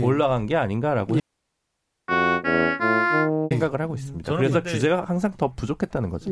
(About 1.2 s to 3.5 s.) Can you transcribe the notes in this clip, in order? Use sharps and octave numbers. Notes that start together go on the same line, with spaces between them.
F2 F#4
E2 C#4
A2 F4
D#3